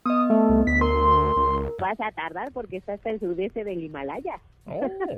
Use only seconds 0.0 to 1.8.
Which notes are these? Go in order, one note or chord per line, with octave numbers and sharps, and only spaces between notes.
B3 D#5 D#6
A3
C2
D2 B6
A#4 C6
C#2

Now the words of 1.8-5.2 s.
vas a tardar porque está hasta el sudeste del Himalaya. Oh,